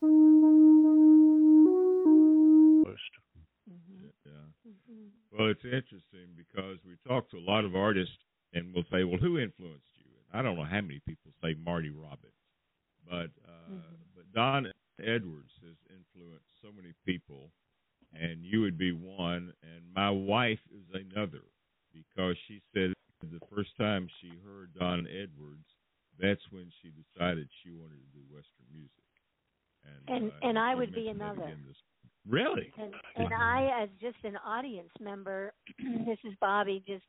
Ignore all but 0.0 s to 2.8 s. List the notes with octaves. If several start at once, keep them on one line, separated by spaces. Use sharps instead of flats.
D#4
D#4
D#4
F#4
D#4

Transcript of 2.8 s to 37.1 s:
most. Mm-hmm. Yeah. Mm-hmm. Well, it's interesting because we talk to a lot of artists, and we'll say, "Well, who influenced you?" And I don't know how many people say Marty Robbins, but uh, mm-hmm. but Don Edwards has influenced so many people, and you would be one, and my wife is another because she said the first time she heard Don Edwards that's when she decided she wanted to do Western music. And and, uh, and I would be another. Really? And, and I, as just an audience member, this is Bobbi just